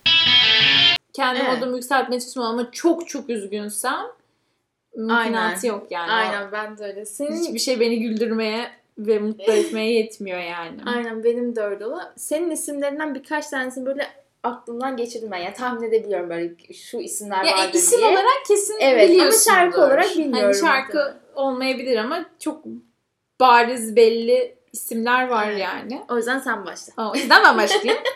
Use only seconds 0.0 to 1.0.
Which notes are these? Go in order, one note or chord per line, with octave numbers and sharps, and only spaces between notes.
E4
B3
A3
C#3
F4